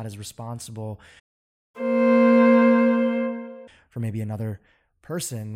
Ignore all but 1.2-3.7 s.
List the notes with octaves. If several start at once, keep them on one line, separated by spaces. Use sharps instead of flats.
A#3 C5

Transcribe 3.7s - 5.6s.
for maybe another person.